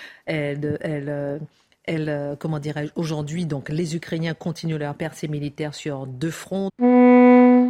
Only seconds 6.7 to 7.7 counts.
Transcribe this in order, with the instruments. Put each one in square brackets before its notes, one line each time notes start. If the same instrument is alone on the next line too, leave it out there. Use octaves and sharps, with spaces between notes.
[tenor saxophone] B3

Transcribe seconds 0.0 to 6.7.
elle, elle euh, elle, euh, comment dirais-je, aujourd'hui, donc, les Ukrainiens continuent leur percée militaire sur deux fronts,